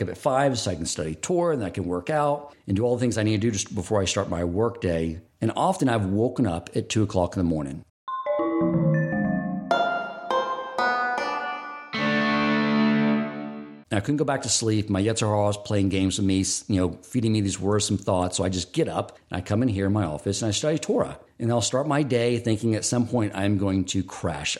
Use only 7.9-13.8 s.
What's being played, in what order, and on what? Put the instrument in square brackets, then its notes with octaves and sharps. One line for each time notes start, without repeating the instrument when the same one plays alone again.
[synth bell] C6
D5
E4
F3
D#3
A6
G#3
F#3
[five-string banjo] F5
C5
B3
D4
[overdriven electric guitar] A3 D4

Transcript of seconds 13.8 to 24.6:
And I couldn't go back to sleep. My Yetzer Hara was playing games with me, you know, feeding me these worrisome thoughts. So I just get up and I come in here in my office and I study Torah. And I'll start my day thinking at some point I'm going to crash.